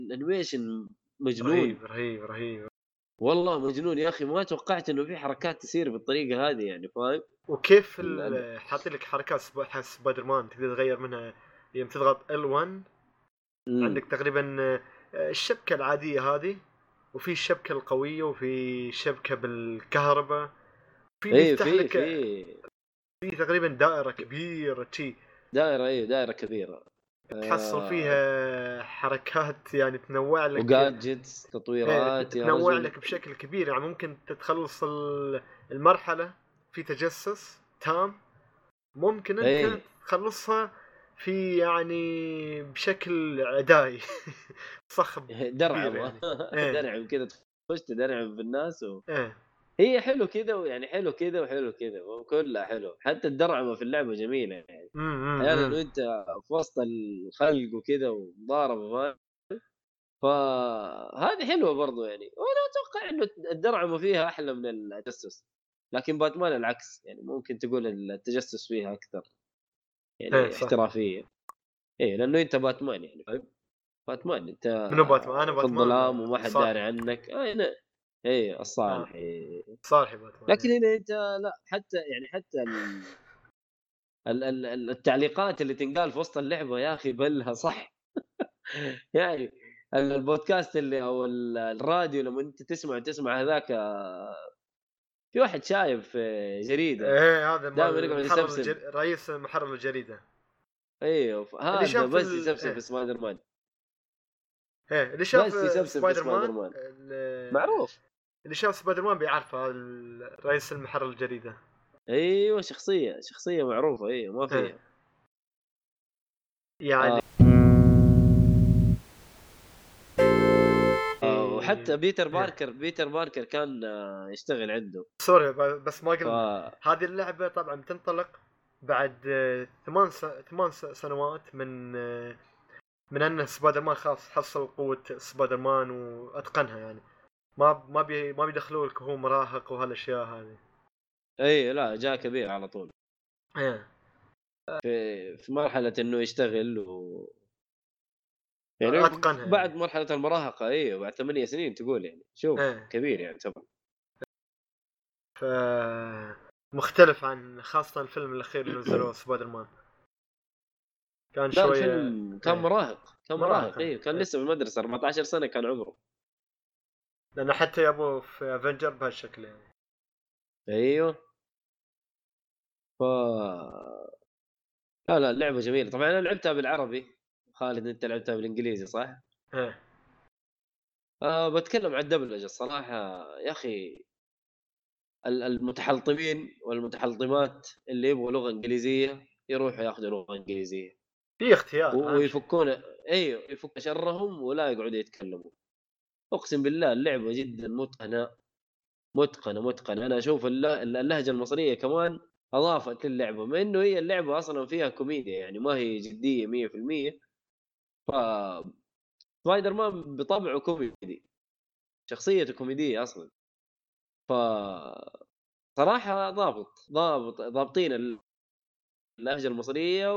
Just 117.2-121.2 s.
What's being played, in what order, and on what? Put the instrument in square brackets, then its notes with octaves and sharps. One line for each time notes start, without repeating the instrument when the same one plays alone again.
[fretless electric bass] A1 F2 B2
[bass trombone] A#1 [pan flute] G4 [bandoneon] A4 C6 [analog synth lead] C5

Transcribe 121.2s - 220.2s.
آه وحتى بيتر إيه. باركر بيتر باركر كان آه يشتغل عنده. sorry بس ما ف... قلنا هذه اللعبة طبعا تنطلق بعد آه، ثمان س... ثمان س- سنوات من آه، من أن سبايدر مان خلاص حصل قوة سبايدر مان وأتقنها يعني. ما ما بي ما بيدخلوا لك هو مراهق وهالأشياء هذه. إي لا جاء كبير على طول إيه في في مرحلة إنه يشتغل و يعني أتقنها بعد يعني. مرحلة المراهقة أيوه بعد ثمانية سنين تقول يعني شوف إيه. كبير يعني طبعا ف مختلف عن خاصة الفيلم الأخير اللي نزلوه سبايدر مان كان شوية الفيلم كان إيه. مراهق كان مراهق، أيوه كان. لسه في المدرسة 14 سنة كان عمره لأن حتى يابوه في افنجر بهالشكل يعني أيوه. ف لا لا اللعبه جميلة. طبعا أنا لعبتها بالعربي. خالد أنت لعبتها بالإنجليزي صح؟ إيه آه بتكلم عن الدبلجه الصراحة. يا أخي ال- المتحلطمين والمتحلطمات اللي يبغوا لغة إنجليزية يروحوا ياخذوا لغة إنجليزية. في اختيار. ويفكون أيوه يفك شرهم ولا يقعدوا يتكلموا. أقسم بالله اللعبة جدا متقنة. متقنه متقنه أنا أشوف الل- اللهجة المصرية كمان أضافت للعبة مع إنه هي اللعبة أصلا فيها كوميديا يعني ما هي جدية 100% ف سبايدر مان بطبعه كوميدي شخصيته كوميدية أصلا. ف صراحة ضابط ضابط ضابطين اللهجة المصرية